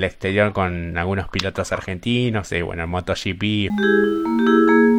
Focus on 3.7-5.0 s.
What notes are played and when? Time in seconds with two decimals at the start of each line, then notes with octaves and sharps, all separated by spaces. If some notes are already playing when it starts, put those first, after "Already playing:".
Already playing: G#3
3.78 G4
3.83 E4 G#4
4.04 E4
4.25 A#3
4.39 G4
4.47 E4 G#4
4.68 A#3 G#4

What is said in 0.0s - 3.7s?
exterior con algunos pilotos argentinos, y bueno, MotoGP,